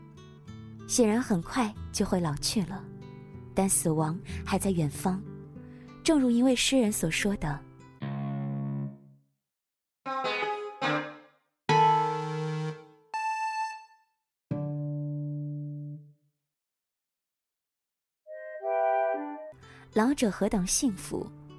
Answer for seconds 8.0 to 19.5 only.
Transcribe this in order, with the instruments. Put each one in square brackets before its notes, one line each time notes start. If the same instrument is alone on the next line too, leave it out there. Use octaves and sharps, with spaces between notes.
[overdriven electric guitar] C#2
[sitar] C4
G#3 B3
G#4
D3 A#3 C4
[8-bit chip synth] D#3 [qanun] A4 G#5 B5
[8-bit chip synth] A5
[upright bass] D3
[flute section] C5 D#5
G4 B4 E5 G5
D4
D#5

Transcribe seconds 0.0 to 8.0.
显然很快就会老去了，但死亡还在远方。正如一位诗人所说的